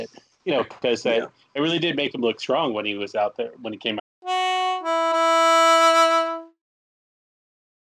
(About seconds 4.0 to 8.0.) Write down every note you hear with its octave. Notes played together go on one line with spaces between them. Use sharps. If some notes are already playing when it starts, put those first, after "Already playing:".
F#4
E4
E4